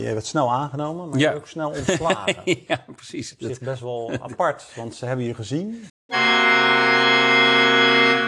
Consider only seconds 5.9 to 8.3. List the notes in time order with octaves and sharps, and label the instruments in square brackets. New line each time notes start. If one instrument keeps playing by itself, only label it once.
[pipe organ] C3 A#3 F#4 C6 G#6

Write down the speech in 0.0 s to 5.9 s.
jij werd snel aangenomen, maar ja. je ook snel ontslagen. ja, precies. Dat is best wel apart, want ze hebben je gezien.